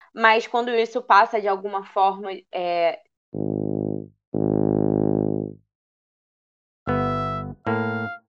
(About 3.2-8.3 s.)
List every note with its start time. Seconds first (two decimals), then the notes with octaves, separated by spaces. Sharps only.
3.34 G#1
4.34 G#1
6.87 G1 B3 E5
7.67 A2 A#3 F5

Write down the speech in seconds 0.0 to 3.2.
mas quando isso passa de alguma forma é,